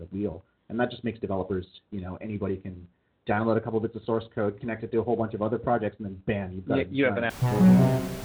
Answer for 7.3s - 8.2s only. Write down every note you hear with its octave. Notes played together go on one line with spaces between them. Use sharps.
B2
G#2
F#3
B2
C3